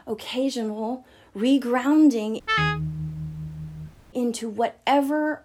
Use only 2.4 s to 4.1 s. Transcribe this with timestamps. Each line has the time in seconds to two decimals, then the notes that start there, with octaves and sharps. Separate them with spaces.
2.48 A4
2.57 D#2 D#3 G#4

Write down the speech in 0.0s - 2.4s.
occasional regrounding